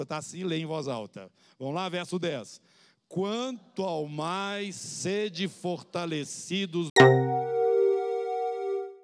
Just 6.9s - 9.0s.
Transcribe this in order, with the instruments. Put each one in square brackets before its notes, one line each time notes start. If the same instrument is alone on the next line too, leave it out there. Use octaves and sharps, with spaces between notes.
[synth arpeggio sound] C3 A#6 [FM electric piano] G4 A#4 F#5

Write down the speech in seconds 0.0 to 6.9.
está assim, lê em voz alta. Vamos lá, verso 10. Quanto ao mais sede fortalecidos